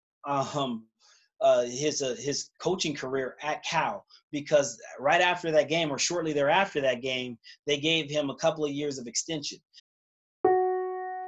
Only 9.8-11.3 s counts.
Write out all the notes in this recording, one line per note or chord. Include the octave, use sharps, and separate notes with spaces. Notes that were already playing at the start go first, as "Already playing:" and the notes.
F#4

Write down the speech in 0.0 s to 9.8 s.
um, uh, his uh, his coaching career at Cal because right after that game or shortly thereafter that game they gave him a couple of years of extension.